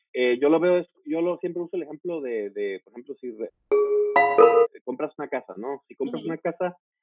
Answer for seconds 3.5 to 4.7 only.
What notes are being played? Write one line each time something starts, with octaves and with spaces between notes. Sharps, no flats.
G#4
F5 B5
A4 A#4 B5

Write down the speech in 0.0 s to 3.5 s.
Eh, yo lo veo, yo lo siempre uso el ejemplo de, de por ejemplo, si